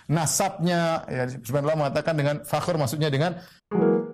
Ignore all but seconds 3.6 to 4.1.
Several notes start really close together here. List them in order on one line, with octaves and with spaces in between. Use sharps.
G#3 F#3 E3 A#3